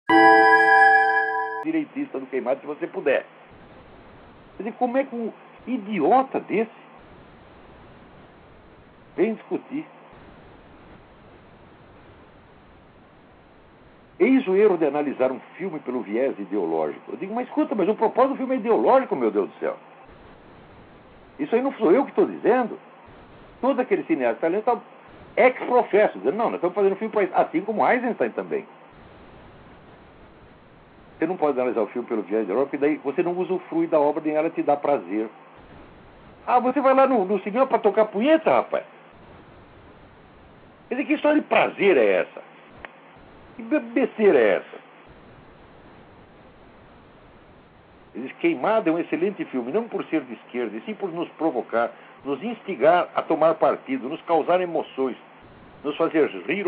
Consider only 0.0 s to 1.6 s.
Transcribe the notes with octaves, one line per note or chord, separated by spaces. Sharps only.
E4 A4 G5 B5 G#6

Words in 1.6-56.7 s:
direitista do Queimada, se você puder. Quer dizer, como é que um idiota desse vem discutir? Eis o erro de analisar um filme pelo viés ideológico. Eu digo, mas escuta, mas o propósito do filme é ideológico, meu Deus do céu. Isso aí não sou eu que estou dizendo. Todo aquele cineasta italiano está ex-professo, dizendo, não, nós estamos fazendo um filme para isso. Assim como Eisenstein também. Você não pode analisar o filme pelo viés de Europa, porque daí você não usufrui da obra, nem ela te dá prazer. Ah, você vai lá no, no cinema para tocar punheta, rapaz? Quer dizer, que história de prazer é essa? Que besteira é essa? Ele diz, Queimada é um excelente filme, não por ser de esquerda, e sim por nos provocar, nos instigar a tomar partido, nos causar emoções, nos fazer rir